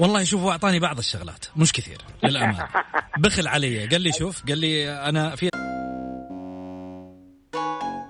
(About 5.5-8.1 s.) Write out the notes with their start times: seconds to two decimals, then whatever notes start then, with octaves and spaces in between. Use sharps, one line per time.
5.53 C2 F5
6.30 F#2
7.53 D#3 B4 C#5 G#5
7.81 F#1 G#5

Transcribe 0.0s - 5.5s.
والله شوف هو أعطاني بعض الشغلات مش كثير للأمانة. بخل علي قال لي شوف قال لي أنا في